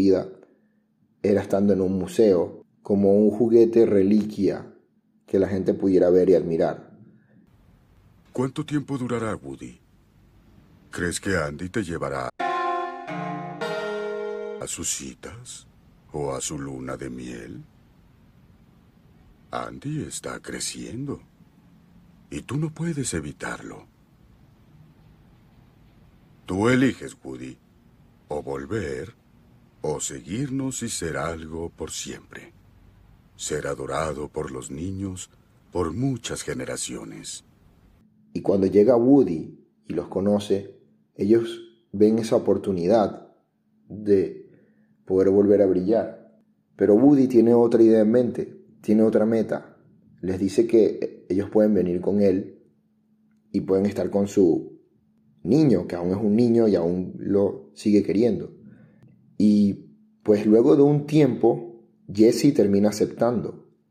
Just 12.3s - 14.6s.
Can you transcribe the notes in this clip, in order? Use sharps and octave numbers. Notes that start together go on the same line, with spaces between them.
C4 F4 F#4
F2 D3
G#3 A#4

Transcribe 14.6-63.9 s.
a sus citas? ¿O a su luna de miel? Andy está creciendo. Y tú no puedes evitarlo. Tú eliges, Woody. O volver o seguirnos y ser algo por siempre. Ser adorado por los niños por muchas generaciones. Y cuando llega Woody y los conoce, ellos ven esa oportunidad de poder volver a brillar. Pero Woody tiene otra idea en mente, tiene otra meta. Les dice que ellos pueden venir con él y pueden estar con su niño, que aún es un niño y aún lo sigue queriendo. Y pues luego de un tiempo, Jesse termina aceptando,